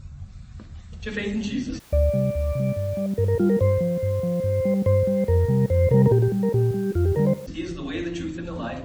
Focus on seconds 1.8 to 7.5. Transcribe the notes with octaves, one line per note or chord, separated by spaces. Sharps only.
D2 D5
C3 G3
D2
C3 G3
G2
G3
G2 A#4
A#4
G3 F4
A#4
G2 C5
F3
G2
F3
G2
G3
G2 C5
G3
F2 A#4
C3 G3
F2 C5
C3 G3 A#4
A#4
A#2 G4
G4
G3
A#4
A#2 G4
G3
F2 F4
G4
D3 G3 A#4
C5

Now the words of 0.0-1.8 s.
Put your faith in Jesus.